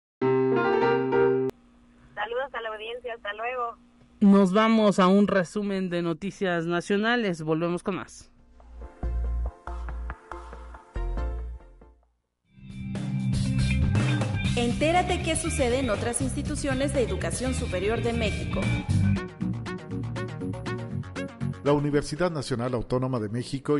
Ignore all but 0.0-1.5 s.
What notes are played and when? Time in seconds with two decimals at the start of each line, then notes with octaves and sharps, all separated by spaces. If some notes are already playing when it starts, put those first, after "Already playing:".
0.21 C3
0.52 A#3 F4
0.64 G4
0.73 A4
0.81 C3 G4 A#4
1.12 C3 G4 A#4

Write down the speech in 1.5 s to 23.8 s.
Saludos a la audiencia, hasta luego. Nos vamos a un resumen de noticias nacionales, volvemos con más. Entérate qué sucede en otras instituciones de educación superior de México. La Universidad Nacional Autónoma de México